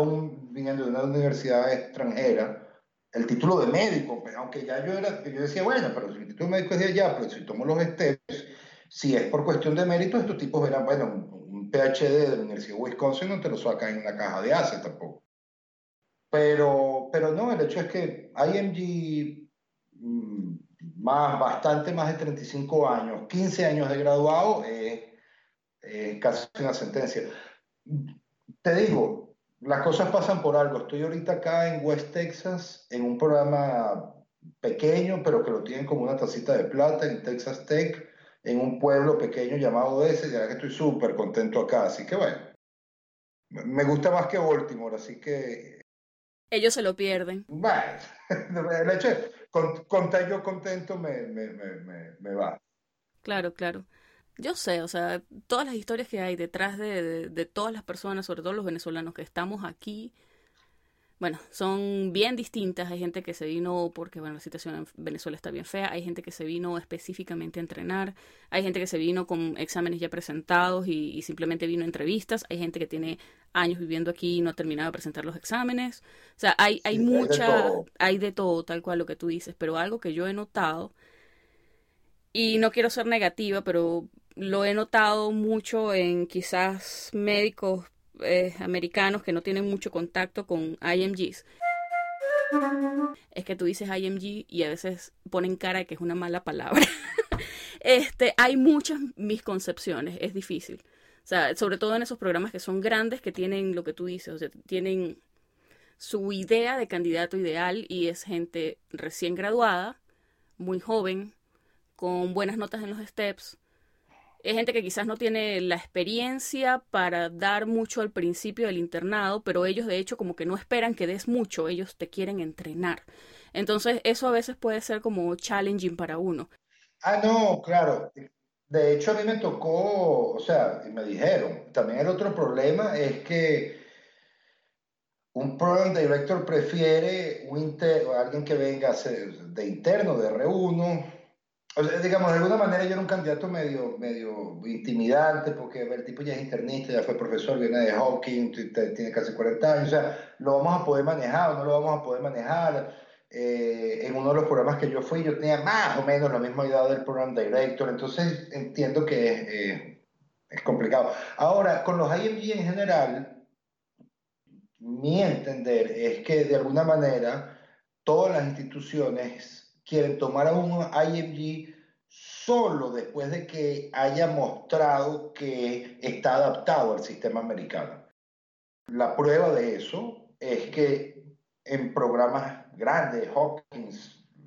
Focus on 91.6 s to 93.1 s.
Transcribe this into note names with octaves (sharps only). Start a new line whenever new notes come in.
F5
F5
C#5
D5
C#5
D4
C#4
C#4
D4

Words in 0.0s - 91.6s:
un, viniendo de una universidad extranjera, el título de médico, pues, aunque ya yo era, yo decía, bueno, pero si mi título de médico es de allá, pero si tomo los steps, si es por cuestión de mérito, estos tipos verán, bueno, un PhD de la Universidad de Wisconsin no te lo sacan en una caja de ACE tampoco. Pero, pero no, el hecho es que IMG, mm, más, bastante más de 35 años, 15 años de graduado, es, casi una sentencia. Te digo, las cosas pasan por algo. Estoy ahorita acá en West Texas en un programa pequeño, pero que lo tienen como una tacita de plata en Texas Tech, en un pueblo pequeño llamado ese, ya que estoy súper contento acá. Así que bueno, me gusta más que Baltimore, así que... Ellos se lo pierden. Bueno, el hecho con, contar yo contento me, me, me, me, va. Claro, claro. Yo sé, o sea, todas las historias que hay detrás de, de, todas las personas, sobre todo los venezolanos que estamos aquí, bueno, son bien distintas. Hay gente que se vino porque, bueno, la situación en Venezuela está bien fea. Hay gente que se vino específicamente a entrenar. Hay gente que se vino con exámenes ya presentados y, simplemente vino a entrevistas. Hay gente que tiene años viviendo aquí y no ha terminado de presentar los exámenes. O sea, hay, hay mucha, hay de todo, tal cual lo que tú dices. Pero algo que yo he notado, y no quiero ser negativa, pero lo he notado mucho en quizás médicos eh, americanos que no tienen mucho contacto con IMGs,